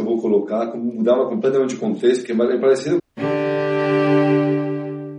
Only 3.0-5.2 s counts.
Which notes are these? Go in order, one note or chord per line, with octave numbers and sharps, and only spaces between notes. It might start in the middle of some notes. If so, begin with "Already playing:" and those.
D3 G4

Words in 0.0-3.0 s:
vou colocar, como mudava completamente o contexto, que é parecido